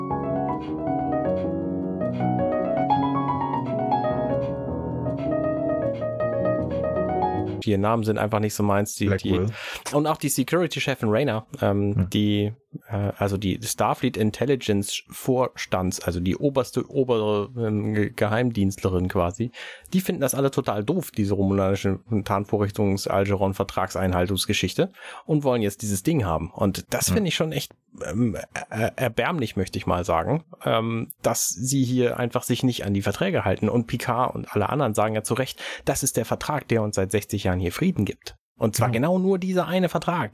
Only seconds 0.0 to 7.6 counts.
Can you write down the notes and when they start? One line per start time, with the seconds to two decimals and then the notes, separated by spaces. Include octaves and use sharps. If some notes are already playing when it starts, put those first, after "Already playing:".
Already playing: C#3 F#3 C#6
0.10 C#2 G#5
0.23 E5
0.30 C#2
0.36 F#5
0.49 D#2 B5
0.68 D#2
0.78 E5
0.87 C#3 F#5
0.99 F#5
1.06 D#2
1.12 D#5
1.24 F#2 C#5
1.44 E3
1.63 F#2
1.82 F#2
2.01 B2 D#5
2.20 B1 F#5
2.39 B1 C#5
2.52 D#5
2.58 F#3
2.65 E5
2.77 C#3 F#5
2.90 G#5
2.96 C#3
3.03 B5
3.15 C#3 C#6
3.28 B5
3.34 C#3
3.41 A#5
3.53 B2 A#5
3.66 E5
3.72 G#3
3.79 F#5
3.91 B2 G#5
4.04 D#5
4.10 C#2
4.17 D#5
4.29 E1 C#5
4.49 E1
4.68 E2
4.87 E1
5.05 C#3 D#5
5.19 E5
5.25 D#2
5.31 D#5
5.44 D#2 D#5
5.57 E5
5.63 D#2
5.69 D#5
5.82 A#2 C#5
6.01 A#2 D#5
6.20 A#2 D#5
6.33 C#5
6.39 B1
6.45 D#5
6.58 E2
6.71 C#5
6.77 D#3
6.84 D#5
6.96 F#3 D#5
7.09 F#5
7.15 F#3
7.22 G#5
7.34 G#1